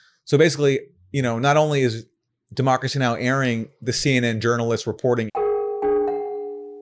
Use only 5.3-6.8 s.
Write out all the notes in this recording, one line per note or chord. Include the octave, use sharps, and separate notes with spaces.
G#4 A#4 F#5 G5
D4 G#4 G5
F#5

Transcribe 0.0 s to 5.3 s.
So basically, you know, not only is Democracy Now! airing the CNN journalist reporting